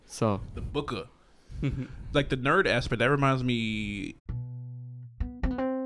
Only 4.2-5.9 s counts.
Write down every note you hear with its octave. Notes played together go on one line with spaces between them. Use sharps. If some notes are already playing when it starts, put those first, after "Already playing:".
B2
B3
C4
B3
C4